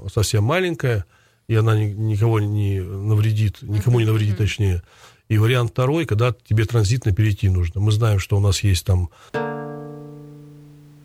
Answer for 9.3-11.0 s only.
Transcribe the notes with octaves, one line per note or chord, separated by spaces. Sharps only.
D3 A#3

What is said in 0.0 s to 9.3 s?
совсем маленькая, и она никого не навредит, никому не навредит, точнее. И вариант второй, когда тебе транзитно перейти нужно. Мы знаем, что у нас есть там